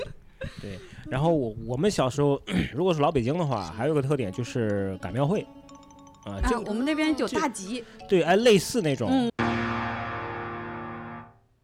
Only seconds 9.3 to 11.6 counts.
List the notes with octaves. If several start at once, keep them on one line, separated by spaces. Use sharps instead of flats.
G#1 D#2 A#2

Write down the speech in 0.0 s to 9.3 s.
对，然后我我们小时候，如果是老北京的话，还有个特点就是赶庙会。啊，就我们那边有大集，对，哎，类似那种，